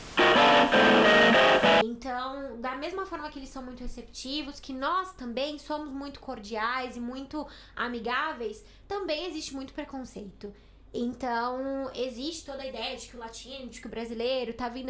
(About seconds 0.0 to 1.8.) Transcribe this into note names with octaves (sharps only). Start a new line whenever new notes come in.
F4 F#4 A#4 D#5 G5
B3 C#4 D4 A4 F5
A2 D3 G#3 A3 B3 C5
F#3 G#3 A#3 G#4 A#4 D#5
F#4 G#4 C5 D#5 E5 G5
A#2 G#3 B4 E5 G#5